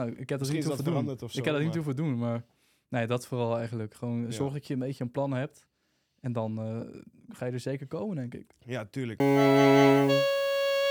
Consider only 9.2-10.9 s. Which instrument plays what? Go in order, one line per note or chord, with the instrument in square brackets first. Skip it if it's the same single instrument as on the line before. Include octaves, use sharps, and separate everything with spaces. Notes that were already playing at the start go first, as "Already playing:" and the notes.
Already playing: [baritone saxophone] C#3
[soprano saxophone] E5
C#5